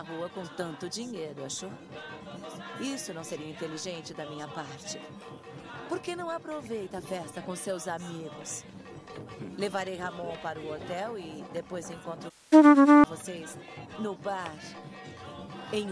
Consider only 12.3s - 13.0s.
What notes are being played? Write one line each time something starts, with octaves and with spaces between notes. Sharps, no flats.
D#4
D4
C#4
D4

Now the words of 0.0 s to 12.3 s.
rua com tanto dinheiro, achou? Isso não seria inteligente da minha parte. Por que não aproveita a festa com seus amigos? Levarei Ramon para o hotel e depois encontro